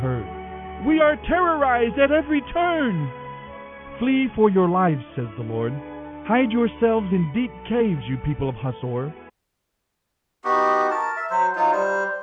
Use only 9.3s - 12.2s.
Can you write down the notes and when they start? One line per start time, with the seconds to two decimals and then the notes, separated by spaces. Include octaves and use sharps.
10.44 B3 D#4 F#4 G4
10.90 A#4 A5
11.17 E5
11.30 F#3 C5
11.56 F#3 D#4 F4
11.72 G3 C5